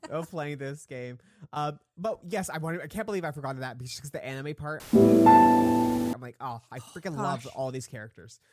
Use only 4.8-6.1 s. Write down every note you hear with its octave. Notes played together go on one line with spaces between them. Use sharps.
A2 G3 B3 E4
A5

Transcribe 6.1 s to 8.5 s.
I'm like, oh, I freaking love all these characters.